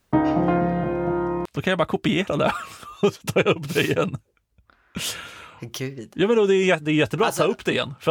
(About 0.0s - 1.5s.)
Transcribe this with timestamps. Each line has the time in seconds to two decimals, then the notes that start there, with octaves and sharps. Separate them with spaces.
0.13 C#2 D#4
0.36 F3
0.48 F4
0.60 C#2
0.83 F3
1.07 F3